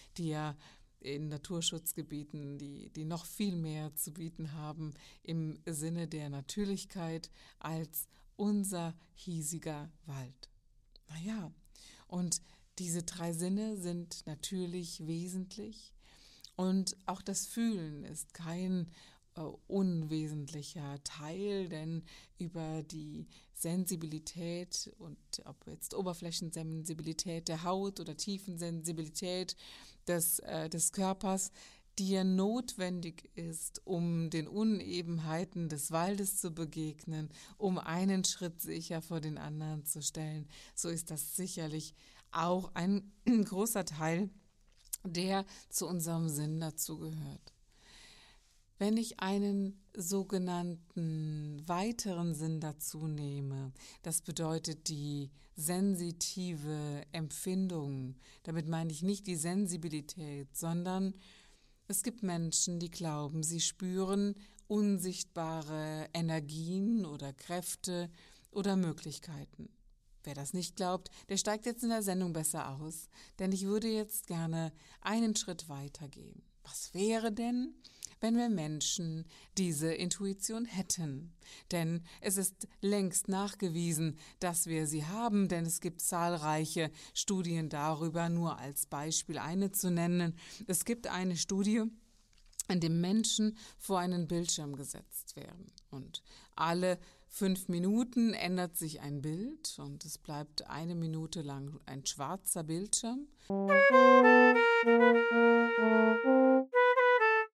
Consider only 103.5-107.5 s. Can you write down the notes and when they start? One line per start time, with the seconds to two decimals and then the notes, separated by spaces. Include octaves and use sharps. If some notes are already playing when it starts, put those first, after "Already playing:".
Already playing: G3
103.67 D5
103.71 C#5
103.91 B3 C5
104.22 A4
104.53 A#4
104.84 A#3 A#4
104.98 B4
105.12 A#4
105.32 A#3
105.79 A3
106.25 C4
106.73 B4
106.95 C5
106.99 B4
107.19 A4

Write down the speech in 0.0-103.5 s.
die ja in Naturschutzgebieten, die, die noch viel mehr zu bieten haben im Sinne der Natürlichkeit als unser hiesiger Wald. Naja, und diese drei Sinne sind natürlich wesentlich. Und auch das Fühlen ist kein unwesentlicher Teil, denn über die Sensibilität und ob jetzt Oberflächensensibilität der Haut oder Tiefensensibilität des, äh, des Körpers, die ja notwendig ist, um den Unebenheiten des Waldes zu begegnen, um einen Schritt sicher vor den anderen zu stellen, so ist das sicherlich auch ein großer Teil, der zu unserem Sinn dazu gehört. Wenn ich einen sogenannten weiteren Sinn dazu nehme, das bedeutet die sensitive Empfindung, damit meine ich nicht die Sensibilität, sondern es gibt Menschen, die glauben, sie spüren unsichtbare Energien oder Kräfte oder Möglichkeiten. Wer das nicht glaubt, der steigt jetzt in der Sendung besser aus, denn ich würde jetzt gerne einen Schritt weitergehen. Was wäre denn, wenn wir Menschen diese Intuition hätten? Denn es ist längst nachgewiesen, dass wir sie haben, denn es gibt zahlreiche Studien darüber, nur als Beispiel eine zu nennen. Es gibt eine Studie, in dem Menschen vor einen Bildschirm gesetzt werden. Und alle fünf Minuten ändert sich ein Bild und es bleibt eine Minute lang ein schwarzer Bildschirm